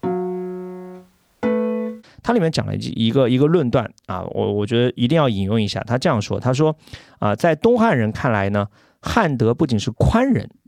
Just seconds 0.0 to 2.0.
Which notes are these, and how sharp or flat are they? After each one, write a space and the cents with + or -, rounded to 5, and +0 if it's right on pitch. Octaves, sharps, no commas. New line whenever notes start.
F#3 -20 F5 +0
A3 +0 B4 +0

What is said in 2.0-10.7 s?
它里面讲了一个一个论断啊，我我觉得一定要引用一下。他这样说，他说啊，在东汉人看来呢，汉德不仅是宽仁